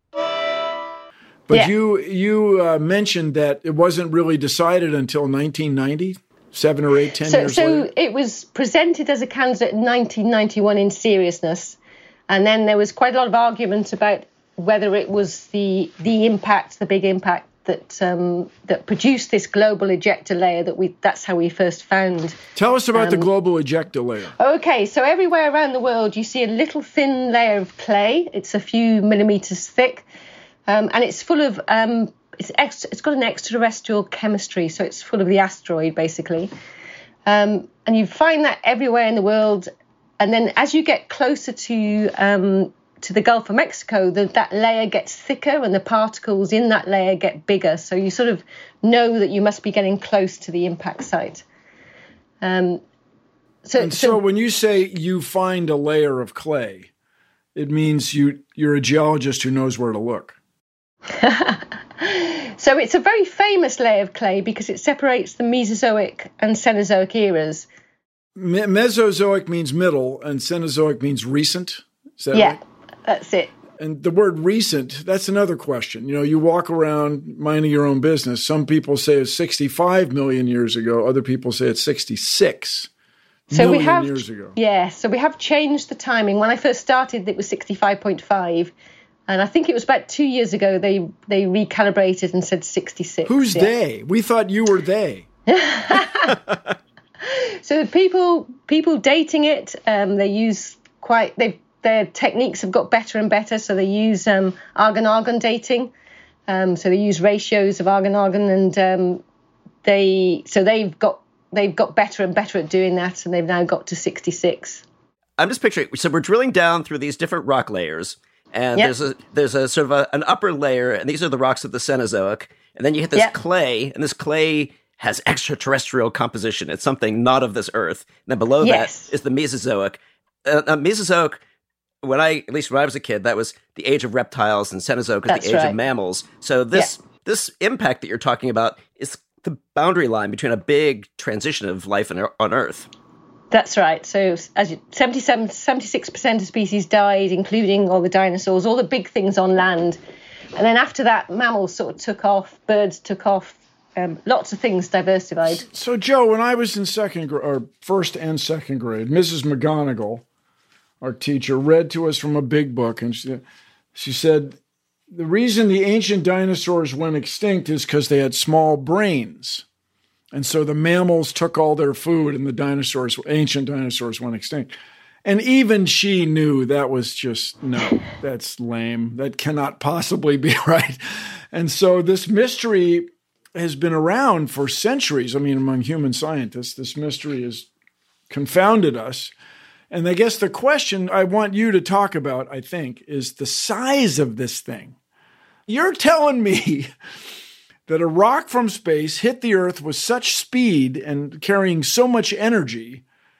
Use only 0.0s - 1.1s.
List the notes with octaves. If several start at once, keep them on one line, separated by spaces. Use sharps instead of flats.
E4 D5 B5